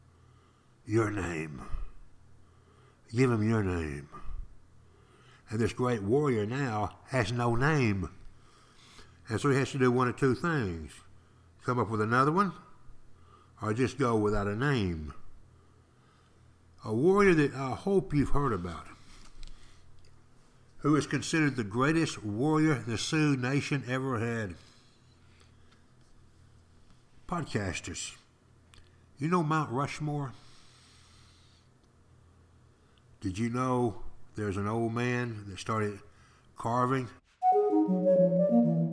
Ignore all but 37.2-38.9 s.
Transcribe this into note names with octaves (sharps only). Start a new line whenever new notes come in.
F#5
G#4
D#4
F#3
C#5
F3
D5
A#3
E3